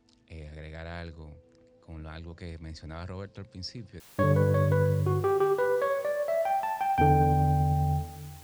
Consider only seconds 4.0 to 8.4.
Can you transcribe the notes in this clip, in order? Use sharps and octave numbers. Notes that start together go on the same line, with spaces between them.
G2 D3 C#5
B4
C#5
B4
F#4
G4
G4
B4
C#5
D5
E5
G5
A5
G5
E2 D3 G5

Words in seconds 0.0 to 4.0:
eh, agregar algo con algo que mencionaba Roberto al principio.